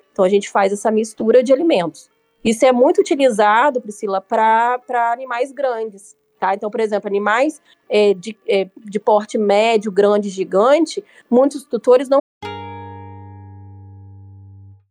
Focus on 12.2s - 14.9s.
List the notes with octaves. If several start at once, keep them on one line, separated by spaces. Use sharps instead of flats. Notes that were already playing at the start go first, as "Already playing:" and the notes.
G2 G#4 A#4